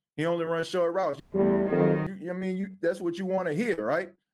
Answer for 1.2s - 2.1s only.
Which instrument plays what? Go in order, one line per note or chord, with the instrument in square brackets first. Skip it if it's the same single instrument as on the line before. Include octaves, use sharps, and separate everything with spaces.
[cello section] E2 A3 [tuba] G3
[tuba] F2 [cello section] D#3 F#3